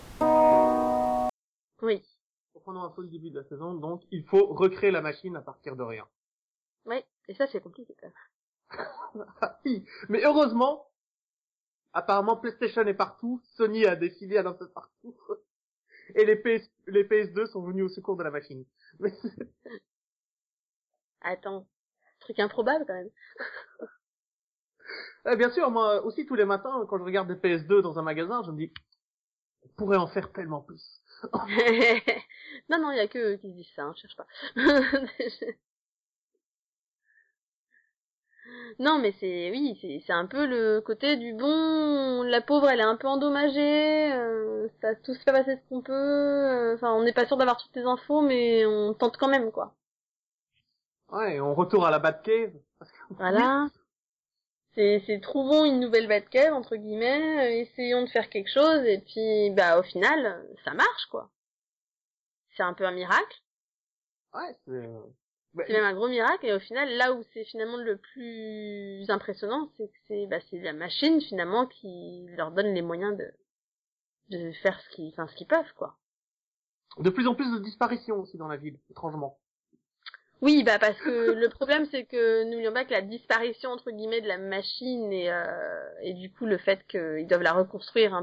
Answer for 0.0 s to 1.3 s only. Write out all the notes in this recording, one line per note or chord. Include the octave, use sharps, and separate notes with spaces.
B3 D#4
D#3 F#4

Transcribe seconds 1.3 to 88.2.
Oui, Reprenons un peu le début de la saison. Donc, il faut recréer la machine à partir de rien. oui. Et ça c'est compliqué quand même. Ah oui. Mais heureusement, apparemment PlayStation est partout, Sony a défilé à un peu partout. Et les PS, les PS2 sont venus au secours de la machine. Mais Attends, truc improbable quand même. Ah, bien sûr, moi aussi tous les matins, quand je regarde des PS2 dans un magasin, je me dis, on pourrait en faire tellement plus. non non, il y a que eux qui se disent ça, hein, cherche pas. Non, mais c'est oui, c'est c'est un peu le côté du bon. La pauvre, elle est un peu endommagée. euh, ça tout se fait passer ce qu'on peut. euh, Enfin, on n'est pas sûr d'avoir toutes les infos, mais on tente quand même, quoi. Ouais, et on retourne à la Batcave. Parce que... Voilà. C'est trouvons une nouvelle Batcave entre guillemets, euh, essayons de faire quelque chose et puis bah au final ça marche quoi. C'est un peu un miracle. Ouais, c'est... euh, bah, C'est même un gros miracle et au final là où c'est finalement le plus impressionnant c'est que c'est bah c'est la machine finalement qui leur donne les moyens de de faire ce qu'ils enfin ce qu'ils peuvent quoi. De plus en plus de disparitions aussi dans la ville, étrangement. Oui bah parce que le problème c'est que n'oublions pas que la disparition entre guillemets de la machine et euh, et du coup le fait qu'ils doivent la reconstruire un